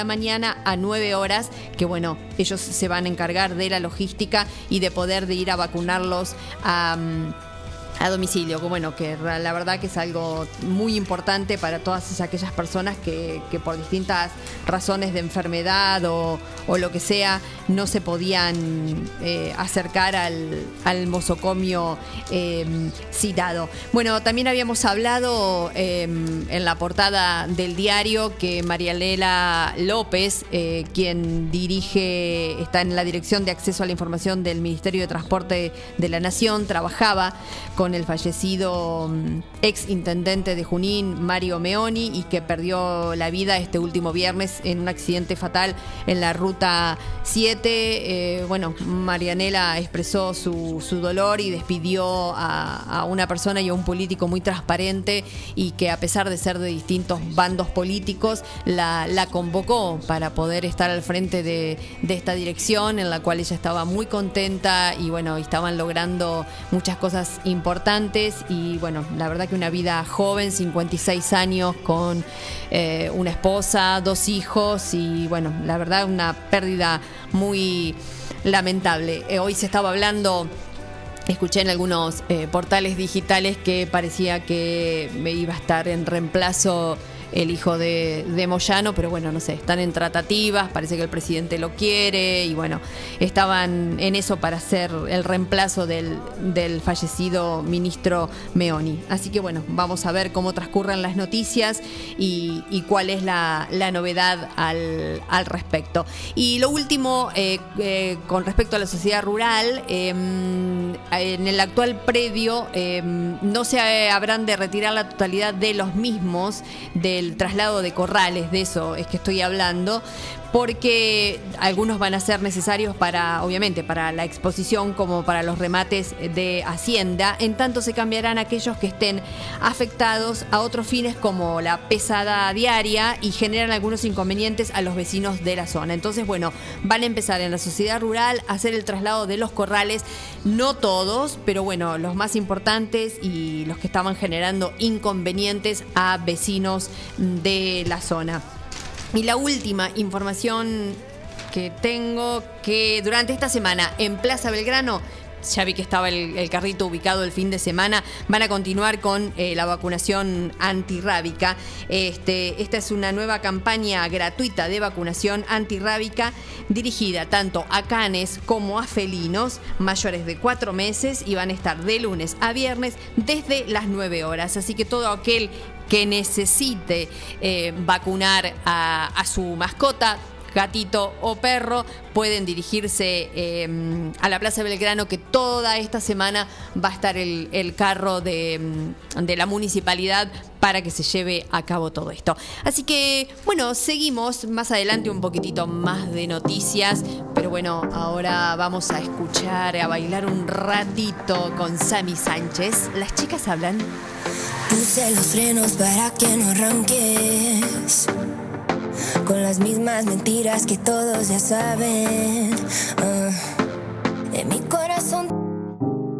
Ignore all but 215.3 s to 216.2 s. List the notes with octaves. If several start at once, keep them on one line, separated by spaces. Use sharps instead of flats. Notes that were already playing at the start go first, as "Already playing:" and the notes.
Already playing: G#2 F3 G#3
C3 D#3 G#3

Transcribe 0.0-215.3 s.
mañana a 9 horas, que bueno, ellos se van a encargar de la logística y de poder de ir a vacunarlos a... mm, a domicilio, que bueno, que la verdad que es algo muy importante para todas aquellas personas que, por distintas razones de enfermedad o, lo que sea no se podían eh, acercar al, al mosocomio eh, citado. Bueno, también habíamos hablado eh, en la portada del diario que María Lela López, eh, quien dirige, está en la Dirección de Acceso a la Información del Ministerio de Transporte de la Nación, trabajaba con el fallecido mm, ex intendente de Junín, Mario Meoni, y que perdió la vida este último viernes en un accidente fatal en la ruta 7. Eh, bueno, Marianela expresó su, su dolor y despidió a, a una persona y a un político muy transparente y que a pesar de ser de distintos bandos políticos, la, la convocó para poder estar al frente de, de esta dirección en la cual ella estaba muy contenta y bueno, estaban logrando muchas cosas importantes y bueno, la verdad que una vida joven, 56 años, con eh, una esposa, dos hijos y bueno, la verdad una pérdida muy lamentable. Eh, hoy se estaba hablando... Escuché en algunos eh, portales digitales que parecía que me iba a estar en reemplazo el hijo de, de Moyano, pero bueno, no sé, están en tratativas, parece que el presidente lo quiere y bueno, estaban en eso para hacer el reemplazo del, del fallecido ministro Meoni. Así que bueno, vamos a ver cómo transcurren las noticias y, cuál es la, la novedad al, al respecto. Y lo último, eh, eh, con respecto a la sociedad rural, eh, en el actual predio eh, no se habrán de retirar la totalidad de los mismos del traslado de corrales, de eso es que estoy hablando, porque algunos van a ser necesarios para, obviamente, para la exposición como para los remates de Hacienda, en tanto se cambiarán aquellos que estén afectados a otros fines como la pesada diaria y generan algunos inconvenientes a los vecinos de la zona. Entonces, bueno, van a empezar en la sociedad rural a hacer el traslado de los corrales, no todos, pero bueno, los más importantes y los que estaban generando inconvenientes a vecinos de la zona. Y la última información que tengo, que durante esta semana en Plaza Belgrano, ya vi que estaba el, carrito ubicado el fin de semana, van a continuar con eh, la vacunación antirrábica. Este, esta es una nueva campaña gratuita de vacunación antirrábica dirigida tanto a canes como a felinos mayores de cuatro meses y van a estar de lunes a viernes desde las 9 horas. Así que todo aquel que necesite eh, vacunar a, a su mascota, gatito o perro, pueden dirigirse eh, a la Plaza Belgrano, que toda esta semana va a estar el, carro de, mm, de la municipalidad para que se lleve a cabo todo esto. Así que, bueno, seguimos más adelante un poquitito más de noticias, pero bueno, ahora vamos a escuchar, a bailar un ratito con Sammy Sánchez. Las chicas hablan. Puse los frenos para que no arranques. Con las mismas mentiras que todos ya saben. Ah, en mi corazón